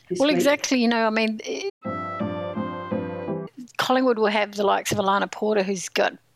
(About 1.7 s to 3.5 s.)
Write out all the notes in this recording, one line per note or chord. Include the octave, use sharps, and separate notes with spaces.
G2 F3 C4 E5
G2 F3 C4 D5
G2 F3 C4 C5
G2 F3 C4 B4
E3 G3 C4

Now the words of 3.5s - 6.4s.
Collingwood will have the likes of Alana Porter, who's got